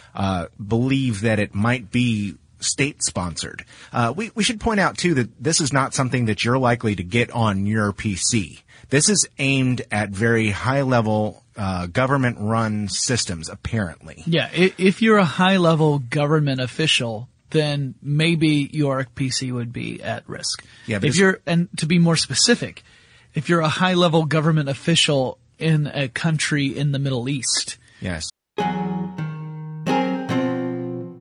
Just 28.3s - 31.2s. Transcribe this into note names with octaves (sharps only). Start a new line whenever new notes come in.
E2 F#3 G#4
D#3
F#3 C4 G#4 A#4
B2 F3 C4